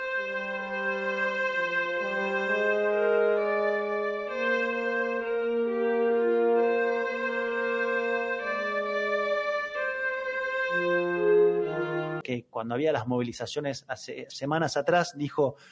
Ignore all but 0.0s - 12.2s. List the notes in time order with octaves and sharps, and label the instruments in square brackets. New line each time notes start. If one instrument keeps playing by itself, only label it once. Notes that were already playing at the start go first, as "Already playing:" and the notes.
Already playing: [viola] C5
[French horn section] G3
[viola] C5
[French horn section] F3
[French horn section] G3 [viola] C5
[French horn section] G#3
[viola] A#4
D5
D5
[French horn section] A#3 [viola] C5
[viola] C5
[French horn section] A#3 [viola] A#4
[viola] G4
F4
C5
[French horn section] A#3
[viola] C5
[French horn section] G#3 [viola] D5
[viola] D5
C5
[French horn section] F3
[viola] G#4
[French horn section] D#3 [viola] F4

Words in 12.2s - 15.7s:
que cuando había las movilizaciones hace semanas atrás dijo